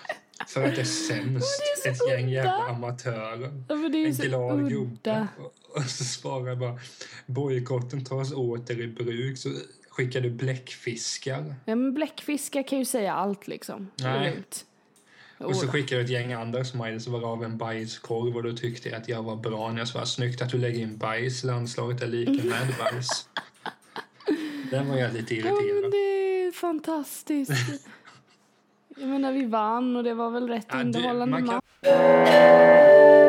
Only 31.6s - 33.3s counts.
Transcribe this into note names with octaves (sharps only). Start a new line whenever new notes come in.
E2 C#3 F3 C#5
E5
D5
D3 A3 D4 G4